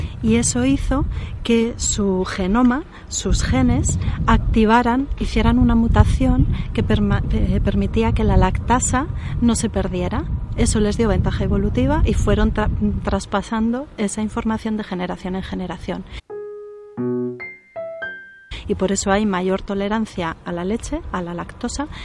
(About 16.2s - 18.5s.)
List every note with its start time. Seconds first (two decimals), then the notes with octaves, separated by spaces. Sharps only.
16.30 G#4
16.97 B2
17.40 C7
17.76 E5
18.02 G6